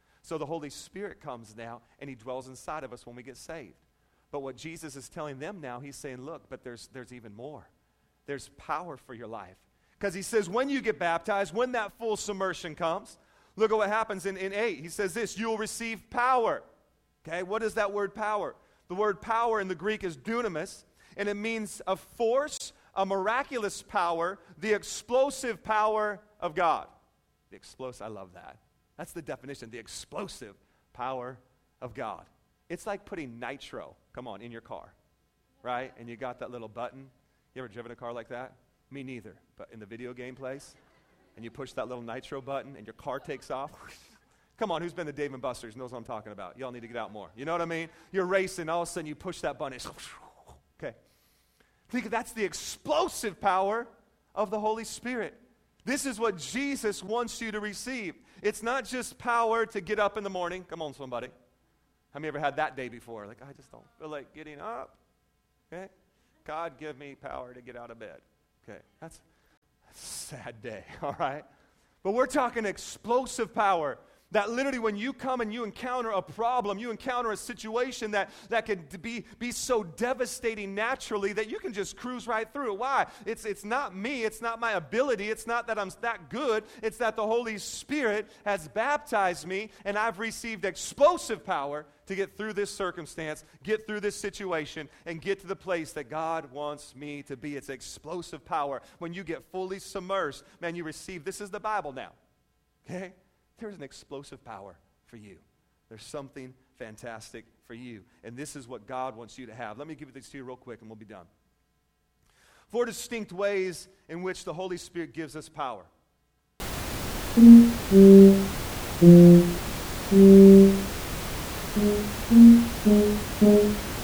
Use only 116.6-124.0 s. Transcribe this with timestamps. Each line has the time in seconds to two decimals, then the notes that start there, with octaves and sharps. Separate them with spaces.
117.37 A#3
117.91 G3
119.02 F3
120.12 G3
121.76 G#3
122.31 A#3
122.86 G#3
123.41 G#3